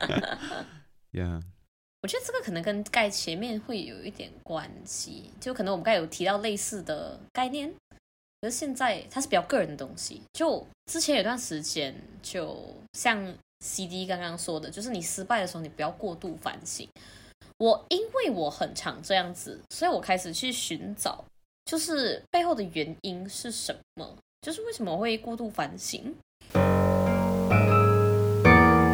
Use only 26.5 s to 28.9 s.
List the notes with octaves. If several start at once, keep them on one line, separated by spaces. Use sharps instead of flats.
F#1
A#3
G#2 G#3 E5 D7 D#7
G#4 E6
E2 A#3 D6 A6 C#7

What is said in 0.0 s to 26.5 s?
Yeah，我觉得这个可能跟盖前面会有一点关系，就可能我们刚才有提到类似的概念。可是现在它是比较个人的东西，就之前有段时间，就像 CD 刚刚说的，就是你失败的时候，你不要过度反省。我因为我很常这样子，所以我开始去寻找，就是背后的原因是什么，就是为什么会过度反省，